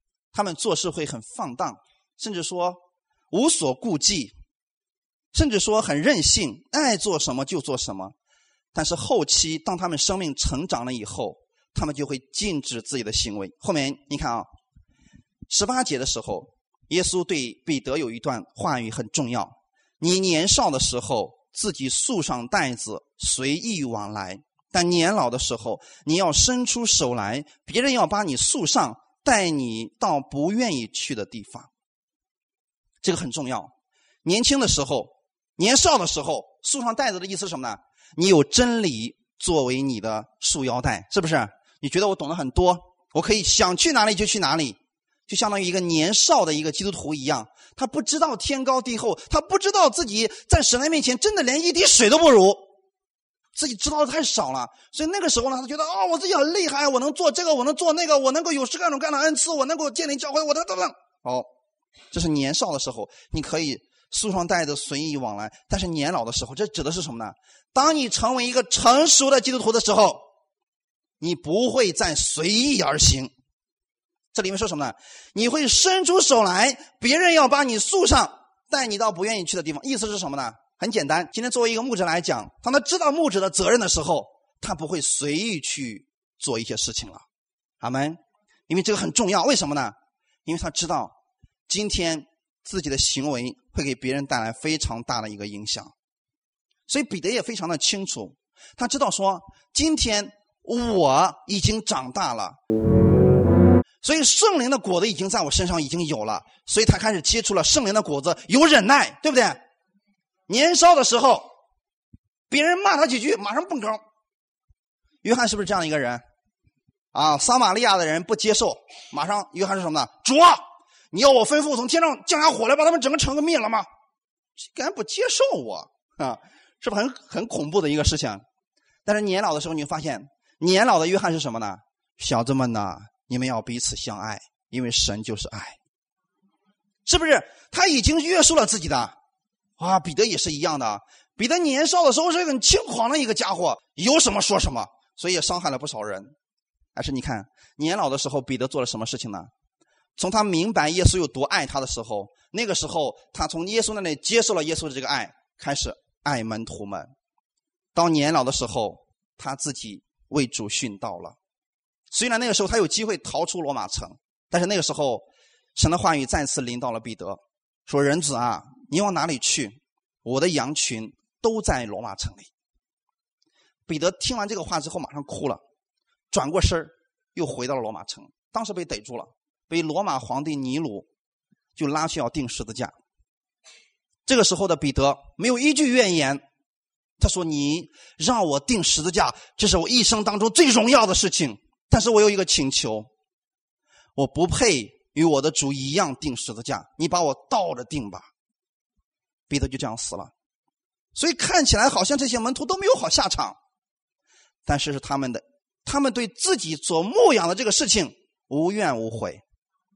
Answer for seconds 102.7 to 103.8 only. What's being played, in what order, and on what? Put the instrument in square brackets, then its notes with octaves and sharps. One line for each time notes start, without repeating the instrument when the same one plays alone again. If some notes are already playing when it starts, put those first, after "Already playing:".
Already playing: [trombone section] A2
[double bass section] G#1 F#2 C#3
[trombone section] B2
[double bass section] F#2 F3 B3 [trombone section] A2